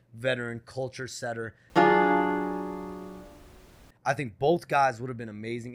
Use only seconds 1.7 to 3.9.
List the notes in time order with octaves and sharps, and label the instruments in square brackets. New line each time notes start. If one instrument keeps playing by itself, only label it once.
[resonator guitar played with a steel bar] F#3 D4 F4 G#4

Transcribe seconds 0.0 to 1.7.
veteran culture setter.